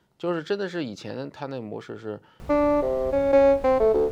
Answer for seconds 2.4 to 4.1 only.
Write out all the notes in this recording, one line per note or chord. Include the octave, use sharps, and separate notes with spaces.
D4
C3
C#4
C#4
C4
A3
D2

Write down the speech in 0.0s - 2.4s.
就是真的是以前他那模式是，